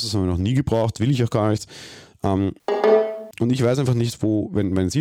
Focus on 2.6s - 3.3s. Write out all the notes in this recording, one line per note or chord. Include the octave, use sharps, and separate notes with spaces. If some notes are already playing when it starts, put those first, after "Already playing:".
G#3
A3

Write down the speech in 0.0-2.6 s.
Das haben wir noch nie gebraucht. Will ich auch gar nicht. Um,